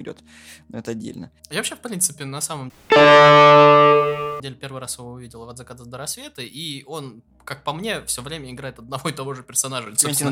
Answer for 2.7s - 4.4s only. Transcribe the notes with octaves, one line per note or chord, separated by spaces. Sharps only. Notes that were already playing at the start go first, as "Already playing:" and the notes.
A4 D5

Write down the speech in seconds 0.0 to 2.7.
идет. Но это отдельно. Я вообще, в принципе, на самом